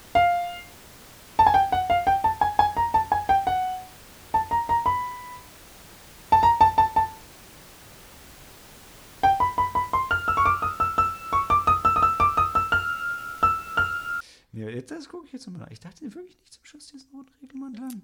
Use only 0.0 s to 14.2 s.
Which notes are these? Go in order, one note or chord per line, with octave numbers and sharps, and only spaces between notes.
F5
A5
G#5
G5
F#5
F5
G5
A5
G#5
G#5
A#5
A5
G#5
G5
F#5
A5
A#5
A#5
B5
A5
A#5
A5
A5
A5
G5
B5
B5
B5
C6
F6
E6
C#6
D6
D#6
E6
E6
C#6
D6
D#6
E6
D#6
E6
D6
D#6
E6
F6
E6
F6